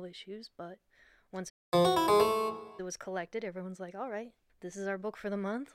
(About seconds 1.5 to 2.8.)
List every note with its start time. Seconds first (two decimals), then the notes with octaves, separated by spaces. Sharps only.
1.73 F3
1.85 F#4
1.97 E4
2.08 G#3
2.20 A3